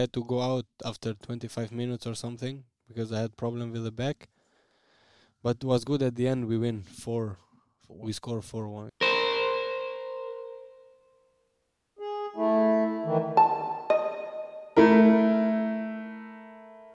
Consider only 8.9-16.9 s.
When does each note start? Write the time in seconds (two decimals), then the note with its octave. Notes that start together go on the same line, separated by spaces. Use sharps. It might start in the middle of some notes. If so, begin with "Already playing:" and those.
9.01 A#4 C5
11.99 G#4
12.36 A3 E4
13.05 D#3 E3
13.37 A5
13.90 D#5
14.77 A3 E4 A#4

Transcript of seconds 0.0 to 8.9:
had to go out after 25 minutes or something because I had problem with the back. But it was good at the end. We win four. We score four one.